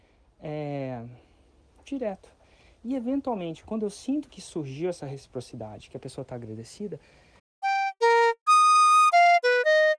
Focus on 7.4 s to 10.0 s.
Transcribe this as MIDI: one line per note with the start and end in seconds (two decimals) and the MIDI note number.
7.63 7.88 79
8.01 8.30 70
8.47 9.09 87
9.13 9.37 77
9.43 9.64 71
9.65 9.92 75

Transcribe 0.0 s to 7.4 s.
é, direto. E eventualmente, quando eu sinto que surgiu essa reciprocidade, que a pessoa está agradecida,